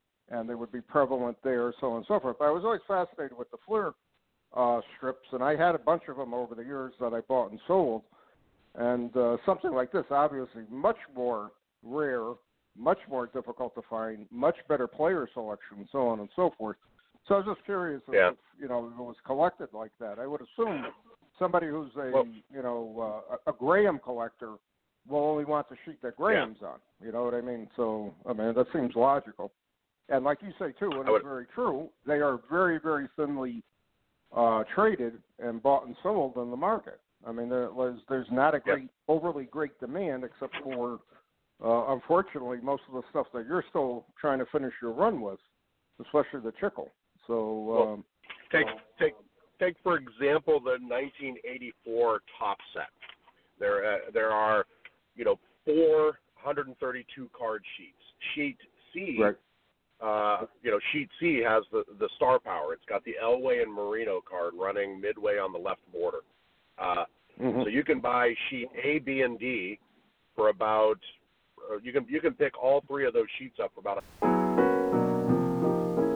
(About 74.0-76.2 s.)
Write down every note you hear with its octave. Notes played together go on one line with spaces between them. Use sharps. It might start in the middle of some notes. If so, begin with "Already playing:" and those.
F#3 B3 E4 G#4
A#3 C#4 F#4 B4
B2 F#3 A#3 D4
C3 F3 A#3
F3 A#3 D#4 G4
A#3 C#4 E4 G#4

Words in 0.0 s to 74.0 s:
and they would be prevalent there, so on and so forth. But I was always fascinated with the Fleer uh, strips, and I had a bunch of them over the years that I bought and sold. And uh, something like this, obviously, much more rare, much more difficult to find, much better player selection, so on and so forth. So I was just curious Yeah. if you know if it was collected like that. I would assume somebody who's a Well- you know uh, a Graham collector will only want the sheet that Graham's on. You know what I mean? So I mean that seems logical. And like you say too, and it's very true, they are very, very thinly uh, traded and bought and sold in the market. I mean, there was, there's not a Yeah. great, overly great demand, except for, uh, unfortunately, most of the stuff that you're still trying to finish your run with, especially the chicle. So, Well, um, Take take take for example the 1984 top set. There uh, there are you know 432 card sheets. Sheet C, right, uh, you know sheet C has the the star power. It's got the Elway and Marino card running midway on the left border. Uh, Mhm. So you can buy sheet A, B, and D for about uh, you can you can pick all three of those sheets up for about a